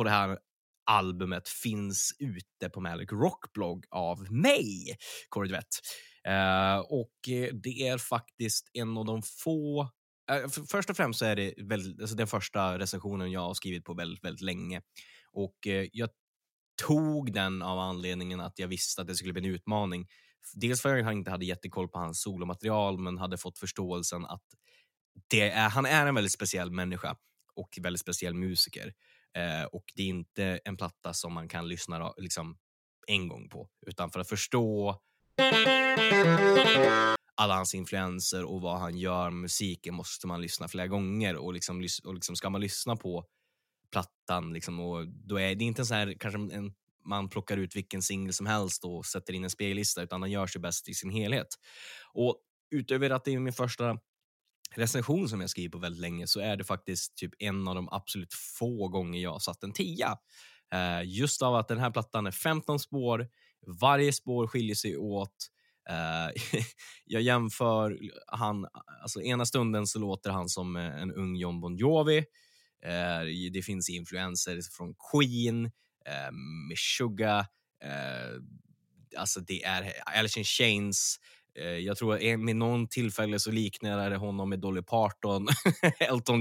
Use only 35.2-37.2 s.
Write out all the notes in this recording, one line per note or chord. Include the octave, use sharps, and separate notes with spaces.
C4
A3
C4
A3
G3
E3
G3
C4
A3
C3
A2